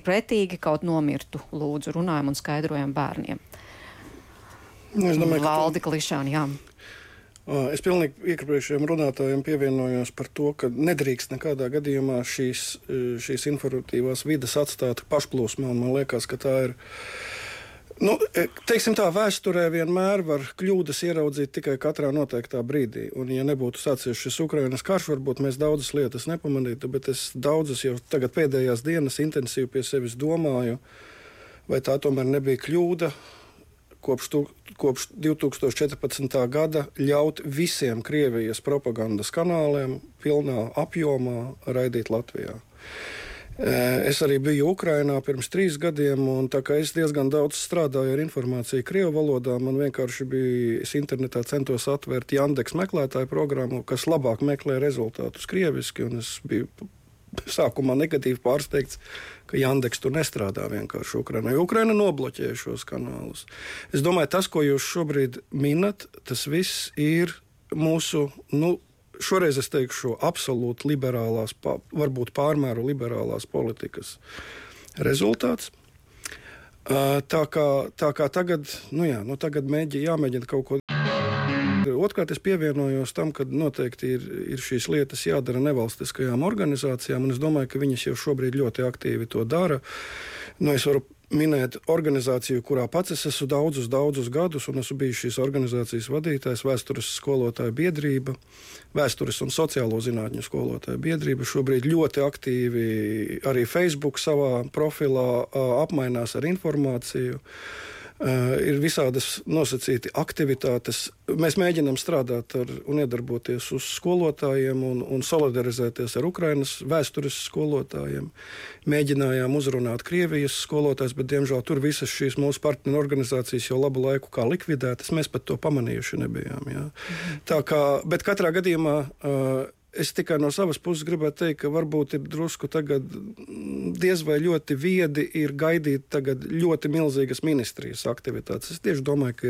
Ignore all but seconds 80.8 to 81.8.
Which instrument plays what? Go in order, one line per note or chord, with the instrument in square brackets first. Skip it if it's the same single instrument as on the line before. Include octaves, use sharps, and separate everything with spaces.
[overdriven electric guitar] D2
G#3 C#5
G#2
C#2
C#3
G2